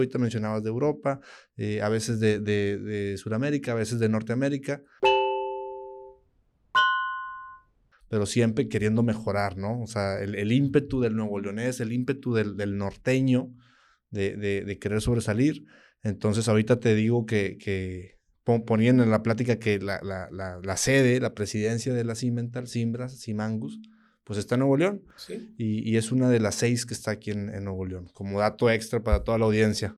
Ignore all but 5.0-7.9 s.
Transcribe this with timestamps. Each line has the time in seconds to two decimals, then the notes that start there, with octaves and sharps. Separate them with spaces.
5.03 G4 C5 A5 E7 F#7
6.75 C6 F#6 F#7 G7